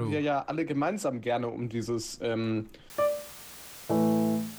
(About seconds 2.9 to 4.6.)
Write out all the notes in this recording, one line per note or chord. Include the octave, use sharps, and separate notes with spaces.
D5
A2 E3 A3